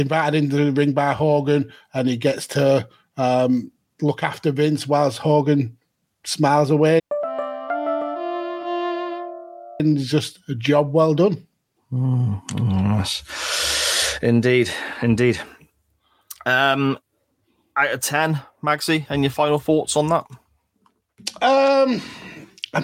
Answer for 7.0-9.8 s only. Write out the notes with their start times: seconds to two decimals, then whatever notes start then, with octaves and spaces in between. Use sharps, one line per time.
7.11 D5
7.23 C4 E5
7.39 D5
7.70 D4 F5
7.86 E5
8.01 D5
8.17 F4
8.64 F4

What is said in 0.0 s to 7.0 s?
invited into the ring by Hogan, and he gets to um, look after Vince whilst Hogan smiles away,